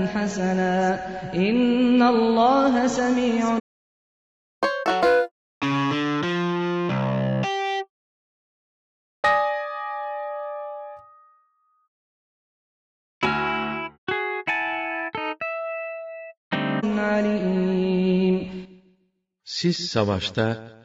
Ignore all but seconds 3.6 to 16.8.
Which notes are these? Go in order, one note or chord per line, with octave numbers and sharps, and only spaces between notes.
C5 C#5
F#3 F#4 A4
F4 B4
C#3
D3
F3
C2
G4
D5 G#5 D#6 A#6
D2 E4 F#4 G#5 F6
F#4 G#4
E4 F#5 G#5 A5
D#4 A4
E5
D3 G3 A3 C4 D#4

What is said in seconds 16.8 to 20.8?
عَلِيمٌ siz savaşta